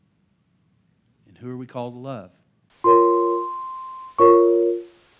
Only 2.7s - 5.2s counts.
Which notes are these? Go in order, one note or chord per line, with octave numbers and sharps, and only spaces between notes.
F4 A#4 C#5 C6
F4 A#4 C#5 C#6